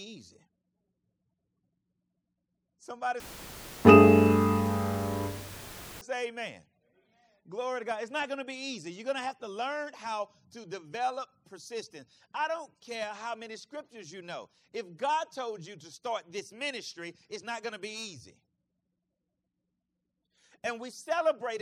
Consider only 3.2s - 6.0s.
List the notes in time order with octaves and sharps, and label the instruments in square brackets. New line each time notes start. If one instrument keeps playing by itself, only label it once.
[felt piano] G2 A3 G#4 D#6 E7